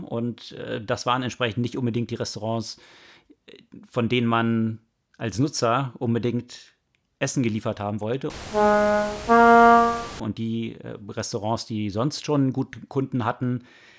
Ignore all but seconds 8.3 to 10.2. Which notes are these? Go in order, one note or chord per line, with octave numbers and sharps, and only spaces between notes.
G#3
A#3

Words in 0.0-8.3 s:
Und äh, das waren entsprechend nicht unbedingt die Restaurants, von denen man als Nutzer unbedingt Essen geliefert haben wollte.